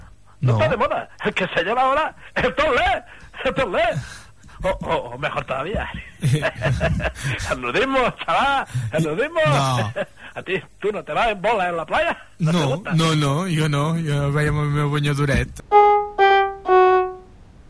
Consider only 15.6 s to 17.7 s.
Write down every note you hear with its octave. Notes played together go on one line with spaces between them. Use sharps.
G#4
G4
F#4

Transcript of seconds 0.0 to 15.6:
No, No. está de moda. El que se lleva ahora es el topless. El topless. O, o, o mejor todavía. el nudismo, chaval. El nudismo. No. A ti, tú no te vas en bola en la playa. No, No, no, no, jo no, jo veia amb el meu banyadoret.